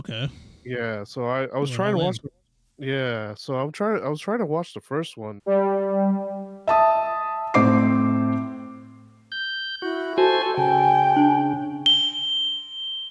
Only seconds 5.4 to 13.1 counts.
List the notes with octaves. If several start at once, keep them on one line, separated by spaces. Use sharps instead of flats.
G3
E5 A5 D#6
A2 C4 C5 D6 C7
G6
E4 F#4
F#4 A4 C5 G#5
C#3 G5 G#5
D4
G7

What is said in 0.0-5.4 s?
Okay. Yeah, so I, I was trying to watch. the- Yeah, so I'm trying. I was trying to watch the first one.